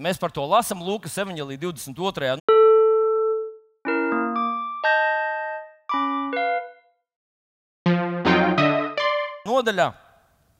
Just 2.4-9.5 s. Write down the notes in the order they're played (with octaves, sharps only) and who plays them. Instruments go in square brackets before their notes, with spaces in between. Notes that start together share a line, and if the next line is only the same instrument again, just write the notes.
[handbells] A4
C#4 E4 A#4
A#3
D6
D#5 A5 G6 A#6
C#4 B5 D6
B4 F5
[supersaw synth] F3
F2 F#3 D#4 F4 G5
D3 D#5 E5 D#6
D5 C6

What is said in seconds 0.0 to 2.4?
Mēs par to lasām Lūkas 22.